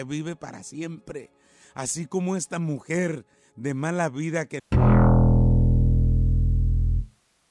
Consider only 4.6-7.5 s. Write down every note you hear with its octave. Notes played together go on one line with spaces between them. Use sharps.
E1 B2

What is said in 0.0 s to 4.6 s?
vive para siempre. Así como esta mujer de mala vida que